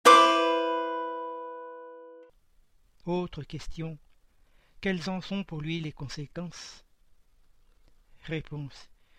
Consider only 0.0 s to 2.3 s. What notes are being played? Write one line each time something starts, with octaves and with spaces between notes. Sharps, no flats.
E4 B4 C5 D6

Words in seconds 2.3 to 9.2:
Autre question quelles en sont pour lui les conséquences? Réponse.